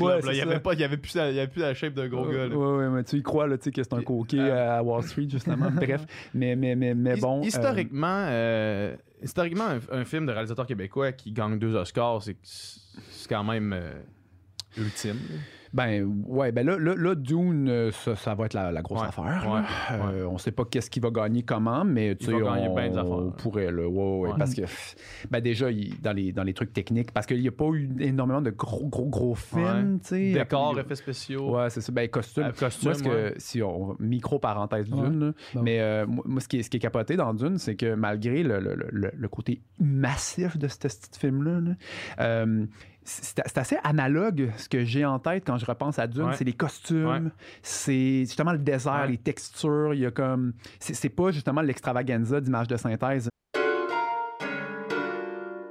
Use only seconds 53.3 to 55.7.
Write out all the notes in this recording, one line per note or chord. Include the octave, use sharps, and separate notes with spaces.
C#4 F4 F#4 G#4 A4 D5
A#4 F5 A#5
D3 G3 G#3 C#4 C#5
G3 D4 F4 F#4 A#4